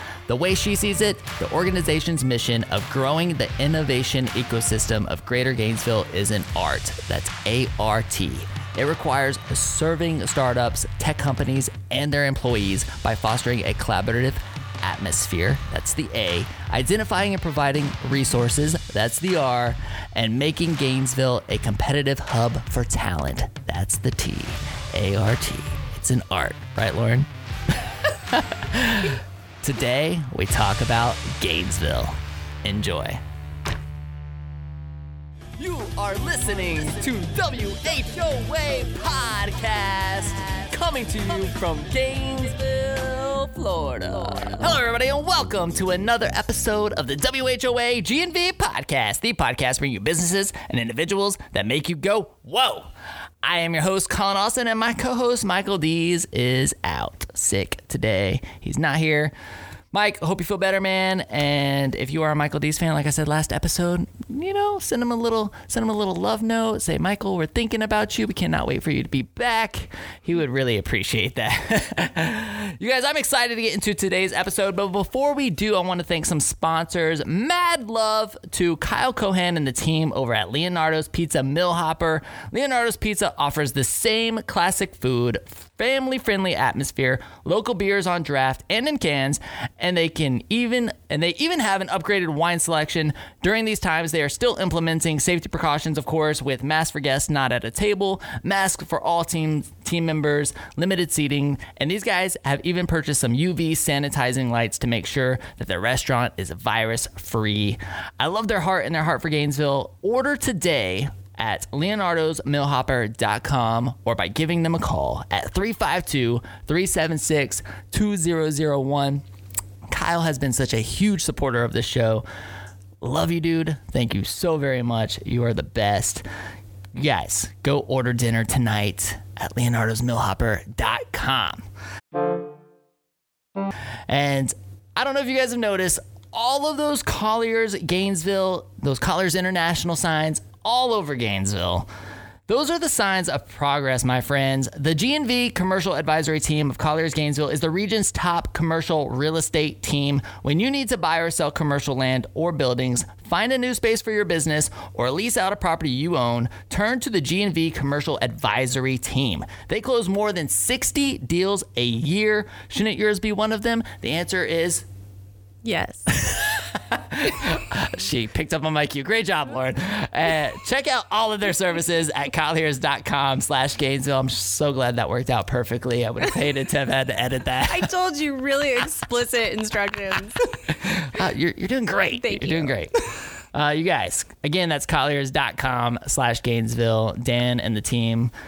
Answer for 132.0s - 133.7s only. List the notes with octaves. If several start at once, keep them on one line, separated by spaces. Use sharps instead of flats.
D3 F3
G3